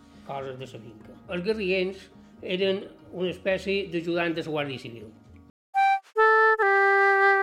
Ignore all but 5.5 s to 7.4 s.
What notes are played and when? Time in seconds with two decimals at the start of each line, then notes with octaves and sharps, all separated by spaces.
5.75 G5
6.16 A4
6.58 A4
6.62 G4